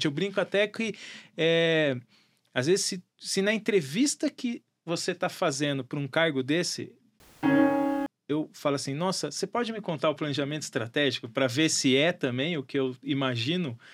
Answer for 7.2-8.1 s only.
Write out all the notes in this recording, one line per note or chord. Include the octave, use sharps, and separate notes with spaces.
D#3 C#4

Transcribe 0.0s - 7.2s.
Eu brinco até que, é, às vezes, se, se na entrevista que você está fazendo para um cargo desse,